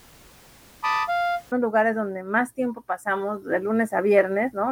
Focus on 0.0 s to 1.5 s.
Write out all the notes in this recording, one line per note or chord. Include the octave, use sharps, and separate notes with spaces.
A5 B5 D6 D#6
F5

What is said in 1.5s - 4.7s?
los lugares donde más tiempo pasamos de lunes a viernes, ¿no?